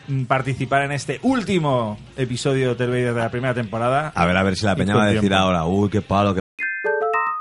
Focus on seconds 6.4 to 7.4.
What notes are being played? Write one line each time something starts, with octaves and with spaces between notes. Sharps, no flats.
G6 A6 C7 D#7
G#4 A4 D5 A5 G6
A4 F5 E6
A#5 C6 D#6 E6 A#6 E7
D#6